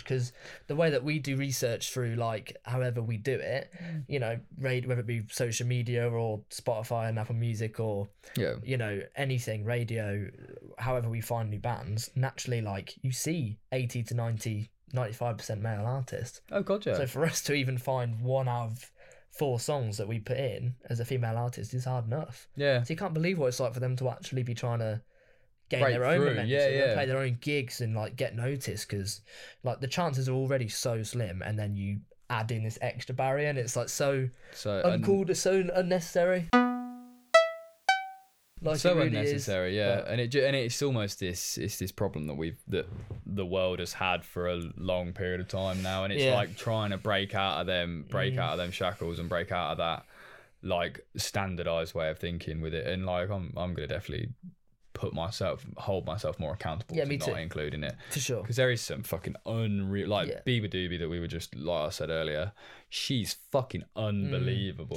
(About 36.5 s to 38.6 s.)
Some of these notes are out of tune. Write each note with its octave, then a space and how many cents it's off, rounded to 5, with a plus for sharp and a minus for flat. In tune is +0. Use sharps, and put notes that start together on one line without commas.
B3 -5
E5 -5
G5 -40